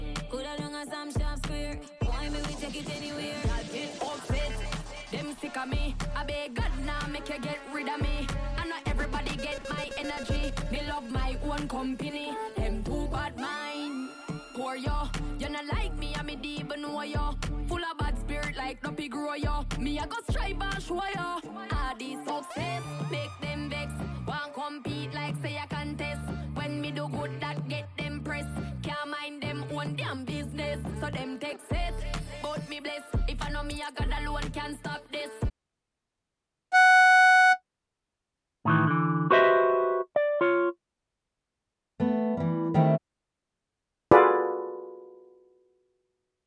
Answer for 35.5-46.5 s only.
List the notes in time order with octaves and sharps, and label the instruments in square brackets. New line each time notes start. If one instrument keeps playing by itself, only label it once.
[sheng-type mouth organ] F#5
[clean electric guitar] A2 D#3 E3
D3 E3
F#4 G4 B4 C5 D#5 E5
D5
F4 C#5
[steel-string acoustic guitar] A3 B3
E3 G3
D#3 G3 A3 C4 D4 E4
[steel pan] F4 F#4 G#4 A4 B4 D5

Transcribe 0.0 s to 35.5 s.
Good along as I'm sharp square. Why me we take it anywhere? Y'all get upset. Them sick of me. I beg God now make you get rid of me. I know everybody get my energy. Me love my own company. Like me, I'm a deep know yo. Full of bad spirit like Duppy grow yo. Me I go strive and show yo. All these success make them vex. Want compete like say I contest. When me do good that get them press. Can't mind them own damn business. So them take it. But me bless. If I know me I got alone can't stop this.